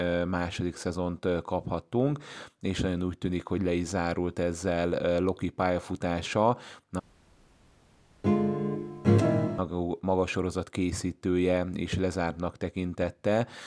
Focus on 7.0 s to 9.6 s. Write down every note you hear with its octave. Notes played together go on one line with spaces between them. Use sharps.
D3 G#3 F4
G#2 C#3 F3 A#3 F4
A#2 D#3 E4 E5